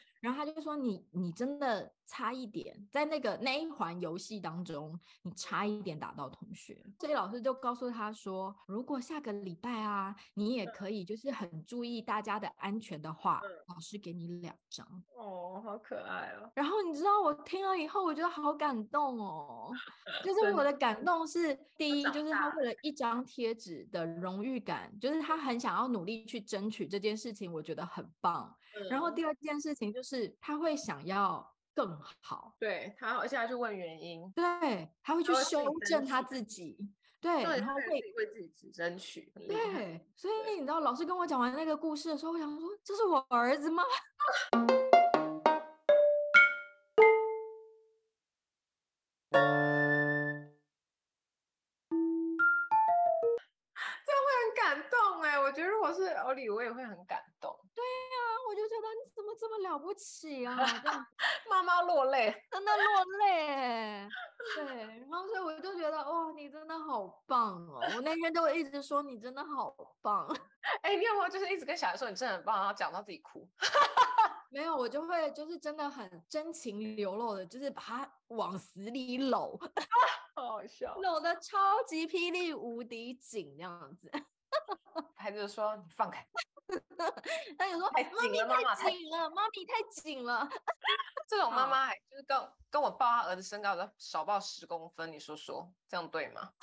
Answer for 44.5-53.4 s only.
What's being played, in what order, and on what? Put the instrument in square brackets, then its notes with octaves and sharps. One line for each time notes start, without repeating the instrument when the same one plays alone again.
[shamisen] A#3
C5
F5
D#3
D#4
[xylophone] D5
F6 F#6 C#7 G7
A4 A5 C7
[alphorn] D3 [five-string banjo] C#5 F5 A#5 [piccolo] A6
[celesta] E4
F6
A5
F5
E5
A#4